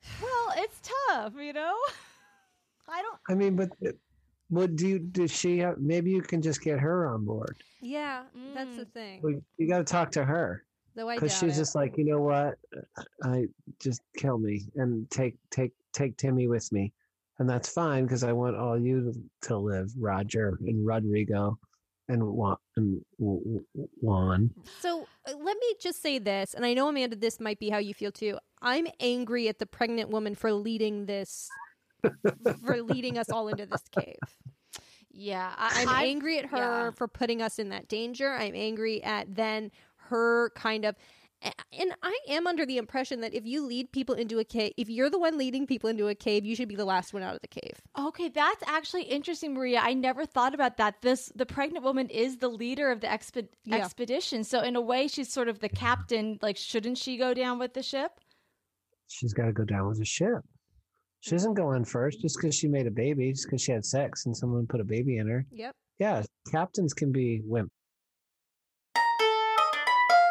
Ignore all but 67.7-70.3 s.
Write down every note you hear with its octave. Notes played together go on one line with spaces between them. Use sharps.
A#5
A4
D#5
D4
B5
F5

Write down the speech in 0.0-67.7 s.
Well, it's tough, you know. I don't. I mean, but what do you? Does she have? Maybe you can just get her on board. Yeah, that's the thing. Well, you got to talk to her Though I doubt because she's it. just like, you know what? I just kill me and take take take Timmy with me, and that's fine because I want all you to, to live, Roger and Rodrigo, and Juan. And W- W- Juan. So uh, let me just say this, and I know Amanda, this might be how you feel too. I'm angry at the pregnant woman for leading this, for leading us all into this cave. Yeah, I'm I, angry at her yeah. for putting us in that danger. I'm angry at then her kind of. And I am under the impression that if you lead people into a cave, if you're the one leading people into a cave, you should be the last one out of the cave. Okay, that's actually interesting, Maria. I never thought about that. This the pregnant woman is the leader of the expe- Yeah. expedition, so in a way, she's sort of the captain. Like, shouldn't she go down with the ship? She's got to go down with the ship. She doesn't go in first just because she made a baby, just because she had sex and someone put a baby in her. Yep. Yeah, captains can be went